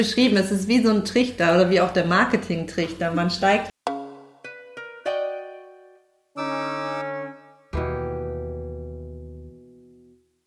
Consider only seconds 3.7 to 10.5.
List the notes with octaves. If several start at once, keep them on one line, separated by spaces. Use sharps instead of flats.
C#3
B4
A#4
F#4 D5 D#5 F#5 G5
D3 C#4 D#4 D6 E6
D#2 B2 E3 G4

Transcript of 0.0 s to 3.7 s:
beschrieben. Es ist wie so ein Trichter oder wie auch der Marketing-Trichter. Man steigt